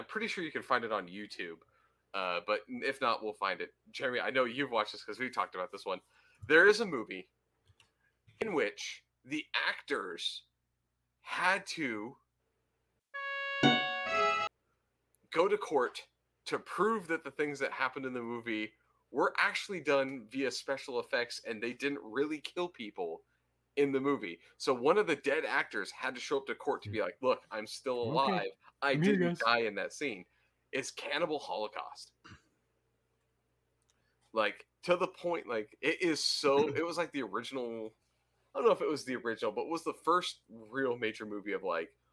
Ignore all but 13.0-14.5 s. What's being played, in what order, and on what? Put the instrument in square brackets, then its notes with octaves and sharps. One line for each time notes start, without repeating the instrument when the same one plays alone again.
[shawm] C#5
[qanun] F#5
[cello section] G#4 E5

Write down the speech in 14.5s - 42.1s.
go to court to prove that the things that happened in the movie were actually done via special effects and they didn't really kill people in the movie. So one of the dead actors had to show up to court to be like, "Look, I'm still alive. I I'm didn't die in that scene." It's Cannibal Holocaust. Like to the point, like it is so. It was like the original. I don't know if it was the original, but it was the first real major movie of like,